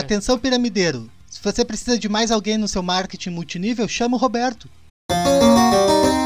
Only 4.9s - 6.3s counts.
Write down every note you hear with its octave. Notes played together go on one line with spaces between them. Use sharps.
F3
C#4
A#3
F#4
G3
D#4
C4